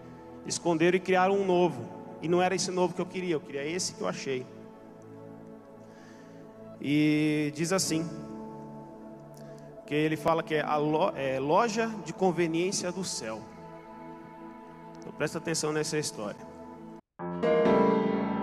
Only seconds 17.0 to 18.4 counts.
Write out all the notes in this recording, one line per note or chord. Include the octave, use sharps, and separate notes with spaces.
F2
E3 G#3 A#3
C#3 G3 A3
F2
F1